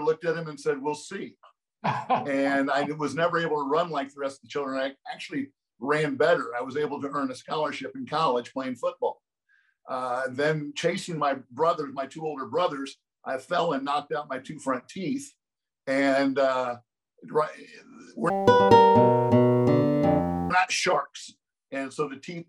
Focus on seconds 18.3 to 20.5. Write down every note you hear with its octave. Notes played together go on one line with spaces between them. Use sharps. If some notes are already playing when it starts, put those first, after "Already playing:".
Already playing: G3
B4
G3
A#4
B2
B2
D3
F2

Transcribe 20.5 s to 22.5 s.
not sharks. And so the teeth